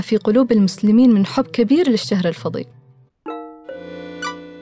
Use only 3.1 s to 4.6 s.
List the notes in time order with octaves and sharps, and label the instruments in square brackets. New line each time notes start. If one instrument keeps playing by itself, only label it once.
[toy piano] D#4 A#4 F5
[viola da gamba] F2 D4 B4 [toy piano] C5
[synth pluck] B5 D6 F#6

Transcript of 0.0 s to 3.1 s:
في قلوب المسلمين من حب كبير للشهر الفضيل.